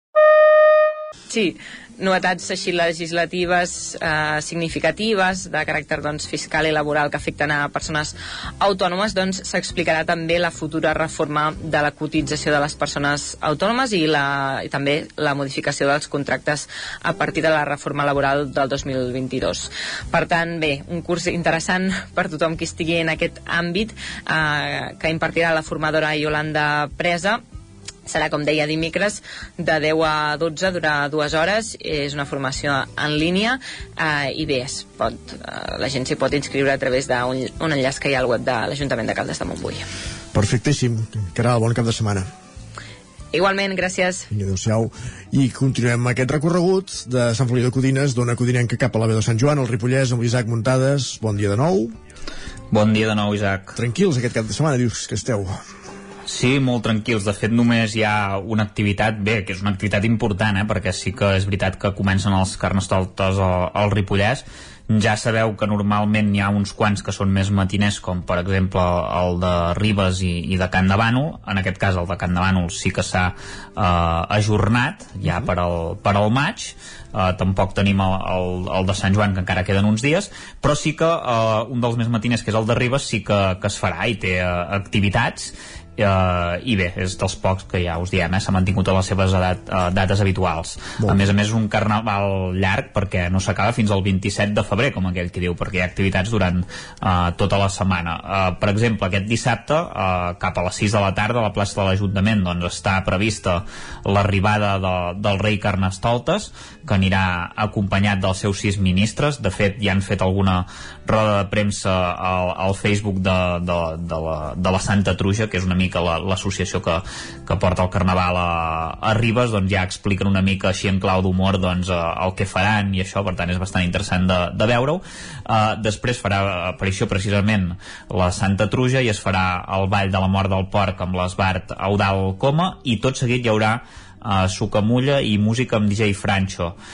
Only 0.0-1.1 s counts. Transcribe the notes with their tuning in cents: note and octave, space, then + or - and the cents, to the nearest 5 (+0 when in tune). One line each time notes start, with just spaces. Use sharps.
D#5 -20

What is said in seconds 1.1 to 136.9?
Sí, novetats així legislatives eh, significatives de caràcter doncs, fiscal i laboral que afecten a persones autònomes doncs s'explicarà també la futura reforma de la cotització de les persones autònomes i, la, i també la modificació dels contractes a partir de la reforma laboral del 2022. Per tant, bé, un curs interessant per tothom que estigui en aquest àmbit eh, que impartirà la formadora Yolanda Presa serà, com deia, dimecres de 10 a 12, durà dues hores és una formació en línia eh, i bé, es pot, eh, la gent s'hi pot inscriure a través d'un un enllaç que hi ha al web de l'Ajuntament de Caldes de Montbui Perfectíssim. Caral, bon cap de setmana. Igualment, gràcies. Vinga, adéu-siau. I continuem aquest recorregut de Sant Feliu de Codines, d'una codinenca cap a la veu de Sant Joan, al Ripollès, amb l'Isaac Muntades. Bon dia de nou. Bon dia de nou, Isaac. Tranquils aquest cap de setmana, dius que esteu. Sí, molt tranquils. De fet, només hi ha una activitat, bé, que és una activitat important, eh, perquè sí que és veritat que comencen els carnestoltes al, al Ripollès. Ja sabeu que normalment hi ha uns quants que són més matiners, com per exemple el de Ribes i, i de Can de Bànol. En aquest cas, el de Can de Bànol sí que s'ha eh, ajornat ja per al, per al maig. Uh, tampoc tenim el, el, el de Sant Joan que encara queden uns dies però sí que uh, un dels més matiners que és el de Ribes sí que, que es farà i té uh, activitats Uh, i bé, és dels pocs que ja us diem, eh, s'ha mantingut a les seves edat, uh, dates habituals. Molt a més a més un carnaval llarg perquè no s'acaba fins al 27 de febrer, com aquell que diu, perquè hi ha activitats durant uh, tota la setmana. Uh, per exemple, aquest dissabte, uh, cap a les 6 de la tarda, a la plaça de l'Ajuntament, doncs està prevista l'arribada de, del rei Carnestoltes, que anirà acompanyat dels seus sis ministres. De fet, ja han fet alguna roda de premsa al, al Facebook de, de, de, la, de la Santa Truja, que és una mica la- l'associació que, que porta el Carnaval a, a Ribes, doncs ja expliquen una mica així en clau d'humor doncs, eh, el que faran i això, per tant és bastant interessant de, de veure-ho. Uh, després farà aparició precisament la Santa Truja i es farà el Ball de la Mort del Porc amb l'Esbart Eudal Coma i tot seguit hi haurà uh, Sucamulla i música amb DJ Francho.